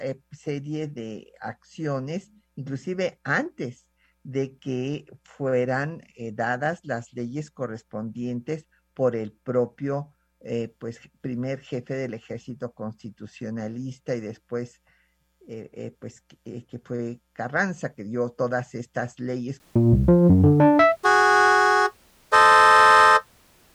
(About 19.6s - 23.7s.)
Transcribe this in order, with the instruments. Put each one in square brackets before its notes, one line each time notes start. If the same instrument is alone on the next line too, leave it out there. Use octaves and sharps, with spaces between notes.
[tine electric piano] A#2
C2
F3
F#2
D3
D4
E5
[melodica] F#4 G#4
A4 C5 D#5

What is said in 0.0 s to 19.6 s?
eh, serie de acciones, inclusive antes de que fueran eh, dadas las leyes correspondientes por el propio pues primer jefe del ejército constitucionalista y después eh, eh, pues eh, que fue Carranza, que dio todas estas leyes